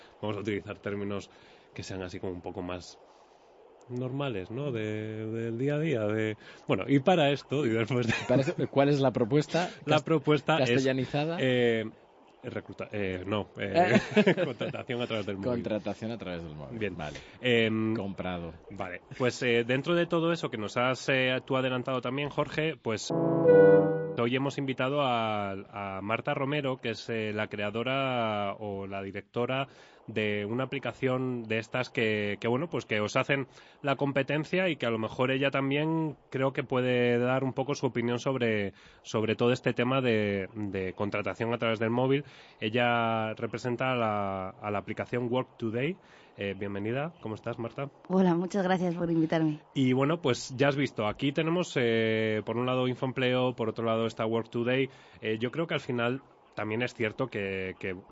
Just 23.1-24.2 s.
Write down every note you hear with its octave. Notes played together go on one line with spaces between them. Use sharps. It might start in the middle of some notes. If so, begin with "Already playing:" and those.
Already playing: D#2 C#3 E3
G2 D#3 B4